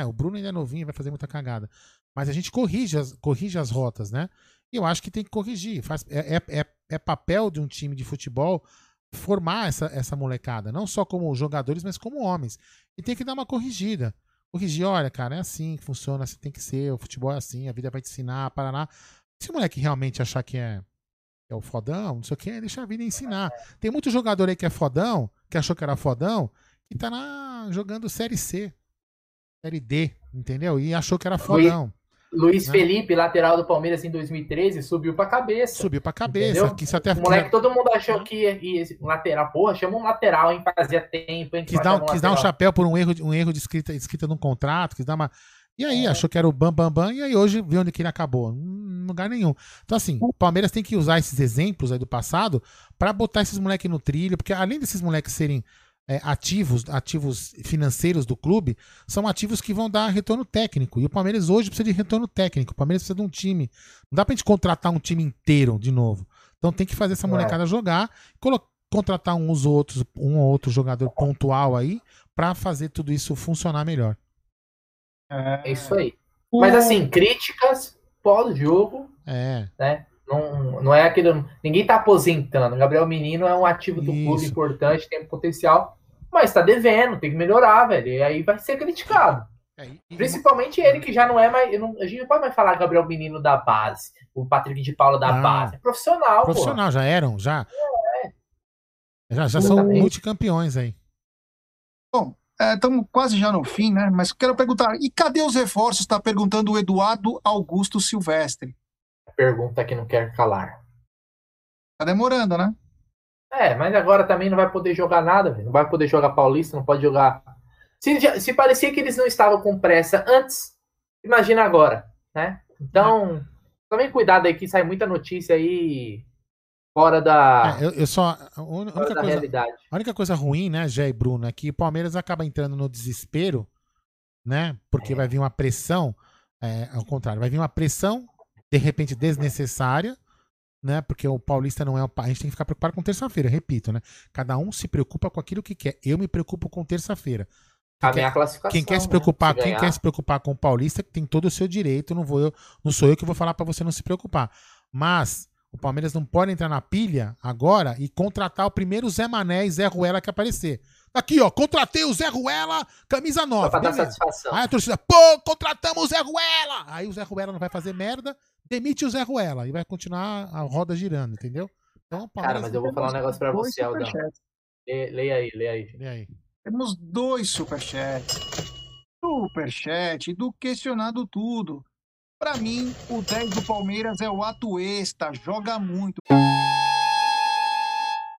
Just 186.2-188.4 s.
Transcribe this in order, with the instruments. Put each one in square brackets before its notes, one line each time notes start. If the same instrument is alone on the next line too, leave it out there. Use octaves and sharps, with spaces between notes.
[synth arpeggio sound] C#3 C#4 F5 [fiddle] G#5 A5